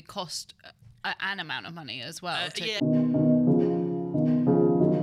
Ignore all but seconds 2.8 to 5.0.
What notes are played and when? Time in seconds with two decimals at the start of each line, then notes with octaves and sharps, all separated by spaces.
2.81 B2 D#3
3.14 B2 D#3
3.47 C#3 F3
4.14 B2 D#3
4.47 C#3 F3
4.80 D#3 F#3